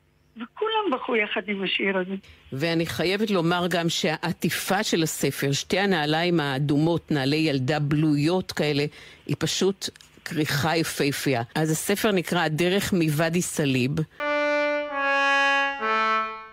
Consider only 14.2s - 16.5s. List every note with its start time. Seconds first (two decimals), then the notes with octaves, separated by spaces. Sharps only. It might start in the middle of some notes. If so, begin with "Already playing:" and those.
Already playing: D4
14.91 C#4
15.81 A3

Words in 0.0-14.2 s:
וכולם בכו יחד עם השיר הזה. ואני חייבת לומר גם שהעטיפה של הספר, שתי הנעליים האדומות, נעלי ילדה בלויות כאלה, היא פשוט כריכה יפהפייה. אז הספר נקרא הדרך מוואדי סאליב,